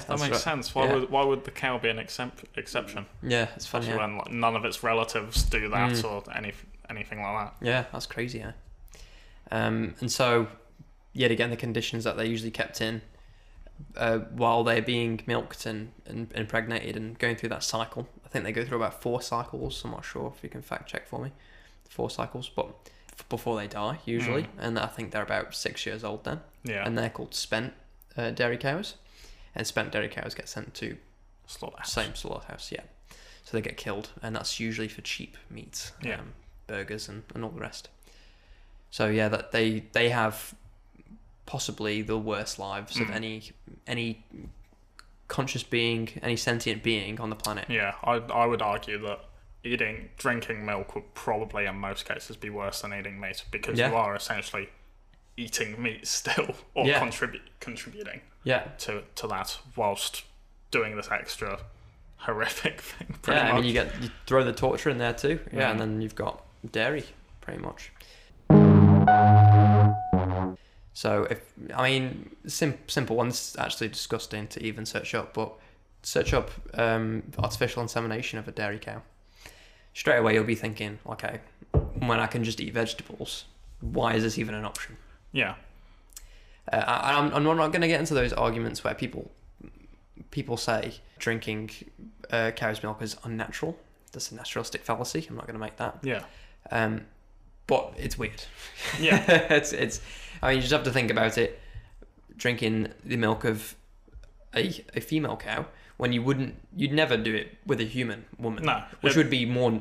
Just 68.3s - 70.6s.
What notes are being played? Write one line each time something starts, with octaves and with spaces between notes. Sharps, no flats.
G2 D#3 G#3
G#2 F#5
F#2